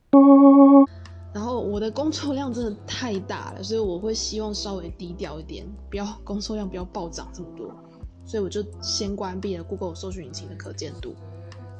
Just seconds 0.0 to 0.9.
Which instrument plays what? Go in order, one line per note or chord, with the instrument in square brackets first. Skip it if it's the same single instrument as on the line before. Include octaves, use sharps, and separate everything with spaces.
[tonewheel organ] C#4